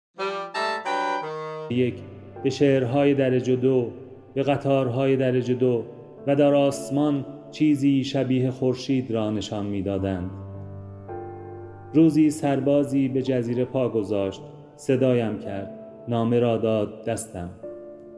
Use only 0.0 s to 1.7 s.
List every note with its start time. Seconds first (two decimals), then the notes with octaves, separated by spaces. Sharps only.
0.17 F3 G3
0.55 G#2 G3 A3 E5 A5 A#5
0.85 G2 F#3 B4 G5
1.22 D#3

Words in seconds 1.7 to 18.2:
یک به شعرهای درجه دو به قطارهای درجه دو و در آسمان چیزی شبیه خورشید را نشان می‌دادند. روزی سربازی به جزیره پا گذاشت. صدایم کرد. نامه را داد دستم.